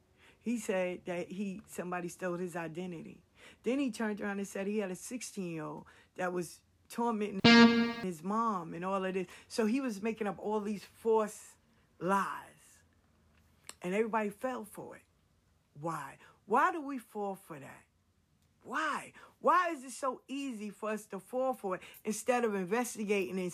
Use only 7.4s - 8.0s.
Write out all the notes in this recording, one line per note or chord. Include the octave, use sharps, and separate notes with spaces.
A#3